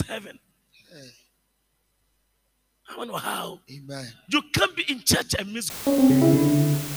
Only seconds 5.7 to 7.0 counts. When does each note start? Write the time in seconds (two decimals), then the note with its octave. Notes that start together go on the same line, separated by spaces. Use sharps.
5.87 C#4
5.98 C4
6.10 C#3
6.22 E4
6.33 D3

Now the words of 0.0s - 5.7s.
heaven. Hey. I don't know how. Amen. You can't be in church and miss